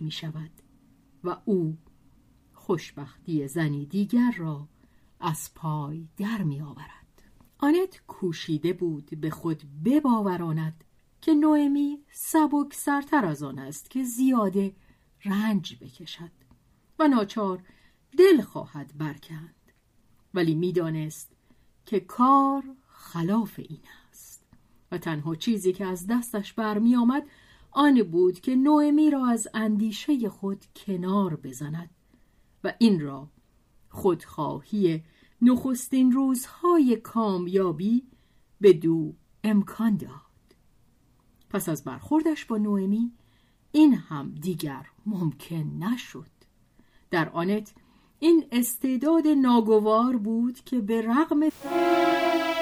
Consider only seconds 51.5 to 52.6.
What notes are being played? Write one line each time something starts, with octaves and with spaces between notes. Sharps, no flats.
C#4 E4 F4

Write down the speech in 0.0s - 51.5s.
می شود و او خوشبختی زنی دیگر را از پای در می آورد. آنت کوشیده بود به خود بباوراند که نوئمی سبک سرتر از آن است که زیاده رنج بکشد و ناچار دل خواهد برکند. ولی می‌دانست که کار خلاف این است و تنها چیزی که از دستش برمی آمد آن بود که نوئمی را از اندیشه خود کنار بزند و این را خودخواهی نخستین روزهای کامیابی به دو امکان داد. پس از برخوردش با نوئمی این هم دیگر ممکن نشد. در آنت این استعداد ناگوار بود که به رغم